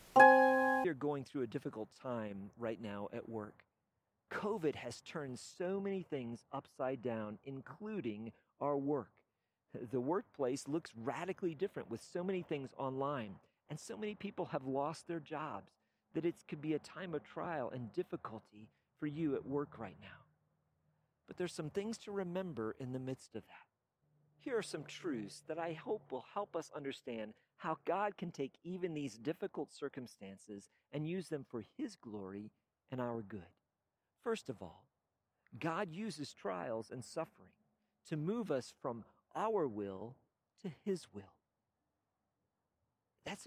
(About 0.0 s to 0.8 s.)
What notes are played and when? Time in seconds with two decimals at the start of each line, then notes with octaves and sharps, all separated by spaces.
0.16 C4 G#5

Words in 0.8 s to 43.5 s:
you're going through a difficult time right now at work. COVID has turned so many things upside down, including our work. The workplace looks radically different with so many things online, and so many people have lost their jobs that it could be a time of trial and difficulty for you at work right now. But there's some things to remember in the midst of that. Here are some truths that I hope will help us understand how God can take even these difficult circumstances and use them for His glory and our good. First of all, God uses trials and suffering to move us from our will to His will. That's